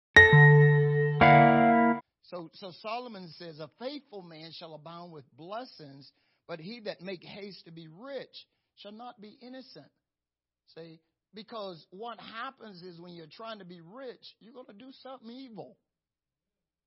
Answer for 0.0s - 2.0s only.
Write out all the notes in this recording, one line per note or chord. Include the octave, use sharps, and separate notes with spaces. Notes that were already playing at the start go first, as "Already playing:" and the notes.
A4 A#6
D3
A#3 E4 D5 F5 F#5